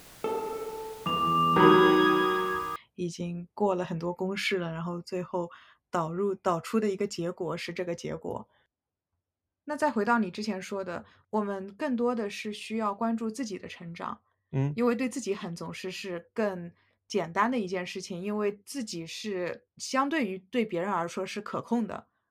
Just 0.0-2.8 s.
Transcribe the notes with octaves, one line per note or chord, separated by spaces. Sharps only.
A4
E2 D6 F7
D#3 F#3 A#5 B5 D#6 G#6